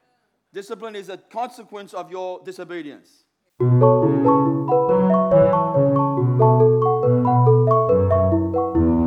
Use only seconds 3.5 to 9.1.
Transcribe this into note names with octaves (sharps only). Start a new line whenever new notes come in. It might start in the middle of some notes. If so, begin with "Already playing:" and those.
B2 F#4
A4 C#5 A5 C#6
C#3 E4
B4 A5 C#6
E4
B4 F#5 B5
F#3 B4
E5 C#6
E3 C#5
A5 C#6
C#3 C#5
A5 C#6
B2 F#4
A4 E5 A5 C#6
A4
F#5 C#6
B2 B4
F#5 B5
A4
E5 C#6
F#2 B4
E5 C#6
E4
B4 F#5 C#6
E2 E4